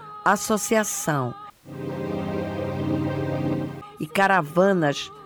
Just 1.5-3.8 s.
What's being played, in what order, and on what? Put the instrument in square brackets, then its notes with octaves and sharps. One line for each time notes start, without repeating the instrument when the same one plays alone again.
[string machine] E2 G2 C#3 D#4 G4 C5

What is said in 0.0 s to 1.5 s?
associação